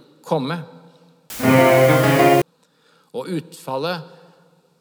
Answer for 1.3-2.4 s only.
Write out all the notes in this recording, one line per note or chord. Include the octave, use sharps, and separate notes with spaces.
C3 G#3
F4
C4
D#3
C#3 G#3
F4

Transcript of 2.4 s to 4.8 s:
og utfallet